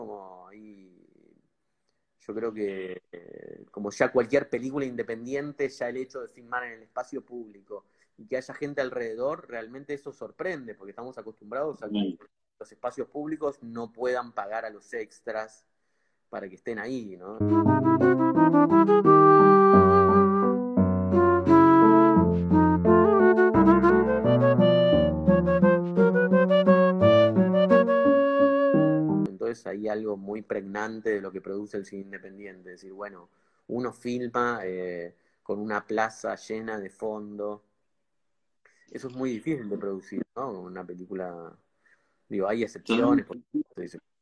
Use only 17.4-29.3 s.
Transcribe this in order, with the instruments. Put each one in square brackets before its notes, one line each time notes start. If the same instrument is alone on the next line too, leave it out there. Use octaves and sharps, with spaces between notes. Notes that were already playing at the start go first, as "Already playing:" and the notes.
Already playing: [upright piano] G#2
[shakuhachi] E4
[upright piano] C3 [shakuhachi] D#4
[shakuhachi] E4
[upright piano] C4 [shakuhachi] F#4
[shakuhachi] E4
[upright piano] E3 [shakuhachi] D#4
[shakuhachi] D4
[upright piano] G3 [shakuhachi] E4
[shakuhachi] G#4
[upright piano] D#3 [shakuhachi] G4
[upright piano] G3
F#2
G3
B3
F#2
[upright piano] F#3 [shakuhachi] F4
[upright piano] C#3 [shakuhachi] E4
[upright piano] A3
F2
[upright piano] F2 [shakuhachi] D#4
[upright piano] A3 [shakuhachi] F4
[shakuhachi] G#4
G4
[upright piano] A3 [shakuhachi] F#4
[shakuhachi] F#4
[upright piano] C2 [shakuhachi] E4
[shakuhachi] E4
F4
F4
[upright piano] A3 [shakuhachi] F#4
[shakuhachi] C5
[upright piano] B2 [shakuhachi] D5
[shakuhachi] C#5
[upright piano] F3 [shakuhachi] D5
[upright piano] D#2
[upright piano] F3 [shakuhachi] C#5
[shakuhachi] C#5
[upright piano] F3 [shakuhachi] C5
[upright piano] F#3 [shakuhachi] A#4
[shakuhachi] B4
[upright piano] F#3 [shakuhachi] C5
[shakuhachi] D5
[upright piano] F#3 [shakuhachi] C#5
[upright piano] A2 [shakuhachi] D5
[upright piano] F#3 [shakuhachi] C#5
[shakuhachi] D5
[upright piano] A#3 [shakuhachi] C#5
[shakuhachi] C#5
[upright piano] C#4
C#4
D#3
G3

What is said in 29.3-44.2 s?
Entonces hay algo muy pregnante de lo que produce el cine independiente, es decir, bueno, uno filma eh, con una plaza llena de fondo, eso es muy difícil de producir, ¿no? Una película, digo, hay excepciones, porque se